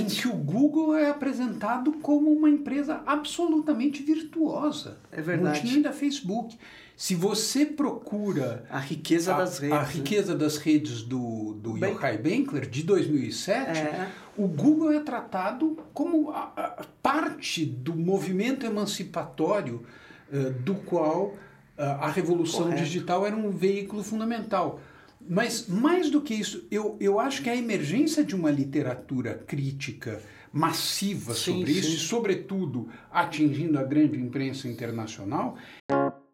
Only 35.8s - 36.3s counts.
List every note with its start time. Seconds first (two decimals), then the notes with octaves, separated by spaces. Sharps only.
35.90 C#3 G#3 C#4 F4